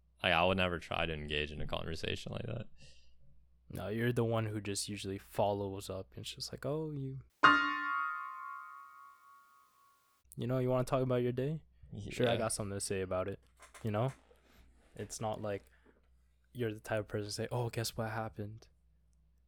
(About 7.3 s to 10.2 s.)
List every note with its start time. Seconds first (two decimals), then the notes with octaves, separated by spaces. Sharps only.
7.43 C6 C#6 D#6 F6 A6 A#6